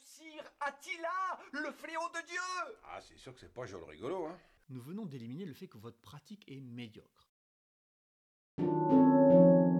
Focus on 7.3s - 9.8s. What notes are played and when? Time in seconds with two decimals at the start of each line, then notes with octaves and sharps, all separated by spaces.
8.58 D#3 F#3 D4 F4
8.89 C4 C#4 A4 C#5
9.30 F3 D#4 C#5